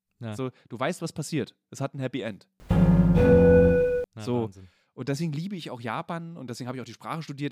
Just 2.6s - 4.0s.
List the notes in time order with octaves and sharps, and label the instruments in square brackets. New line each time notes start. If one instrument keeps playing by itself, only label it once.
[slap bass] G#1 F3 [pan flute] F#3
[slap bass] D1 F2 [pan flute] B4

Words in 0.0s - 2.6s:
Ja. So, du weißt, was passiert. Es hat ein Happy End.